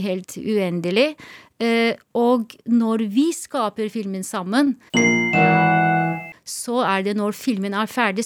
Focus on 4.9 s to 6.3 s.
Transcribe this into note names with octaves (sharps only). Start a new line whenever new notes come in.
A#1 A#2 A#3 C7 F#7
G#1 E3 A#4 F#5 E7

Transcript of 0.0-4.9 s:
helt uendelig. Eh, og når vi skaper filmen sammen,